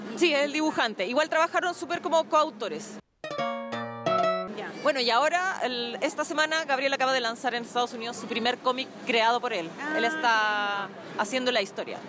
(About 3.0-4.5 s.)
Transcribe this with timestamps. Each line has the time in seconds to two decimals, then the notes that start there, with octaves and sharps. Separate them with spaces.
3.24 D#5
3.31 D5
3.38 A#3 C#5
3.72 A#2 D5
4.06 F#3 E5
4.18 F5
4.23 E5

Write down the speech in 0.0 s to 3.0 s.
Sí, el dibujante. Igual trabajaron súper como coautores.